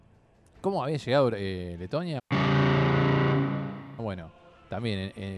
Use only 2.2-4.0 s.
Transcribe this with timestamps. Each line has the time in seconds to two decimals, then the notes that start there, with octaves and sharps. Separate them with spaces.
2.32 C#3 G3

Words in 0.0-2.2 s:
¿Cómo había llegado eh, Letonia?